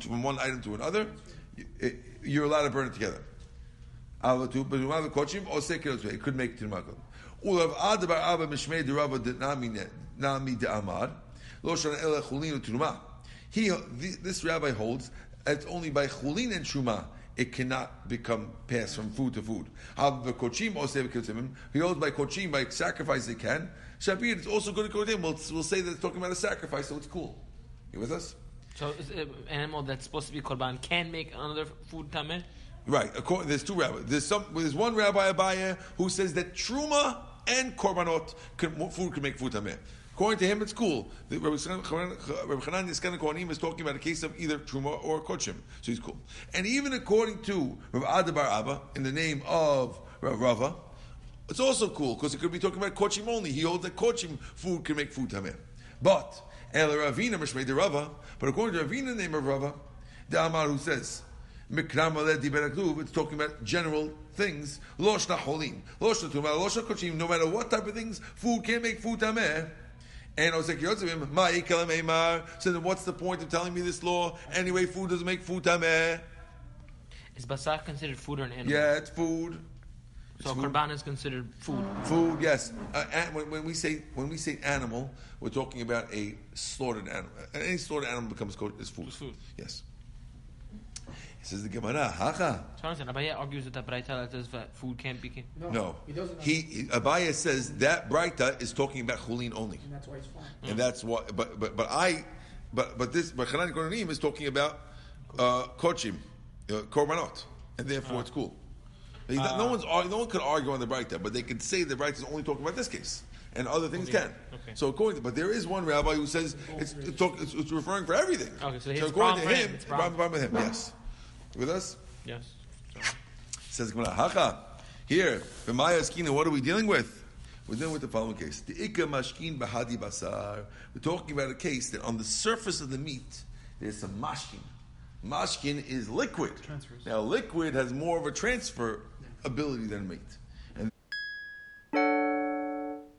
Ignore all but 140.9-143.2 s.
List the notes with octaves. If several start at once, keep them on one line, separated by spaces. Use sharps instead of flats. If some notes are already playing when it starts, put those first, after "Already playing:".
G#6
D4 A4 C#5 F#5